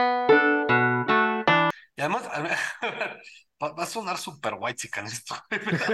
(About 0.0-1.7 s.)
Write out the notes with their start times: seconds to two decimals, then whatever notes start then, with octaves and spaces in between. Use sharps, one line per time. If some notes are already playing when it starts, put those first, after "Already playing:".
Already playing: B3
0.29 D4 A4
0.69 B2
1.08 A3 F#4 A4
1.48 E3 D4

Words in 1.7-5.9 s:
y además, va, va a sonar súper white chican esto.